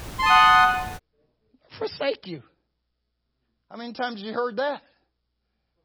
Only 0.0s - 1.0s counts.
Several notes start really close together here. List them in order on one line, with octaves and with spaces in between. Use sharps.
C6 A5 D#6 F#5